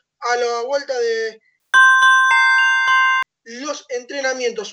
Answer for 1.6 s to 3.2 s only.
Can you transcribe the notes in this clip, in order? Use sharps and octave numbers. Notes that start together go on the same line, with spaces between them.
C6 G6
C6 G6
A#5 C7
F7
C6 G6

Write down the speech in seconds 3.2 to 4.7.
los entrenamientos.